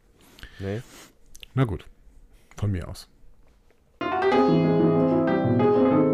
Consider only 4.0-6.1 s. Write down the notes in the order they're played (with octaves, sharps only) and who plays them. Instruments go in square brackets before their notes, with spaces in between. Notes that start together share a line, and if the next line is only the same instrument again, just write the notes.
[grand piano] F4
F#4
G4
[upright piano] C4 [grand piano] G#4
[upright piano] E3
G#3
E3
C4
E4
[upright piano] G3 [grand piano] G4
[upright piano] B2
[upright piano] G#3 [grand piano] G#4
[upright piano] C4
[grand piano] G#4
[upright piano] D#3 [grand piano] A4